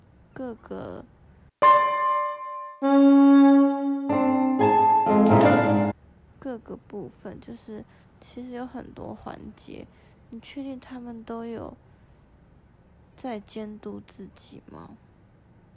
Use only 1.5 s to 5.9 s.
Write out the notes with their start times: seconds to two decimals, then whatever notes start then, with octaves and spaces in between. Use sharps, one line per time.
1.62 D5 C6 A6
2.83 C#4
4.09 C4 D4
4.59 G#4 G#5 A5
5.06 F2 G#3
5.29 A#2 C#3 G3 D#4 E4
5.43 D4 B4 D5 F5
5.64 G#2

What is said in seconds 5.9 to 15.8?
各个部分，就是其实有很多环节，你确定他们都有在监督自己吗？